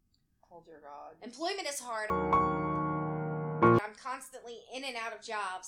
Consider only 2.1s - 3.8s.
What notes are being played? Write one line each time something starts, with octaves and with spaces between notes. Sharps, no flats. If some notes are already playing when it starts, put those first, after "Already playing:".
Already playing: D#2 D#3 F#3 C#6
C#6
A#2 F3 C#6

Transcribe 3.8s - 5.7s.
I'm constantly in and out of jobs.